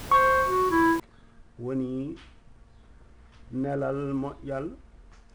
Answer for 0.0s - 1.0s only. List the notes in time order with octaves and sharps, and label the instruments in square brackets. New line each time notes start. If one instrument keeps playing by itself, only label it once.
[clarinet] C5 [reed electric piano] C#6
[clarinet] F#4
E4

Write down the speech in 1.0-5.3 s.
woni nelal moƴƴal